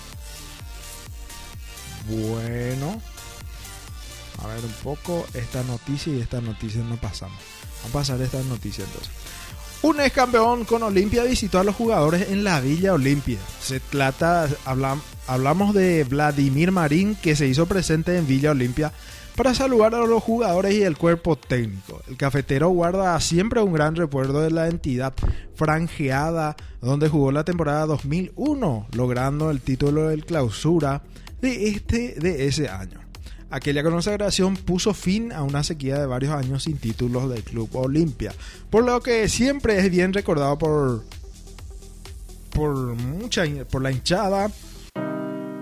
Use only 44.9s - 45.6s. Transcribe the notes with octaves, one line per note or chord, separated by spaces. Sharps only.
C3 D#3 G3 D#4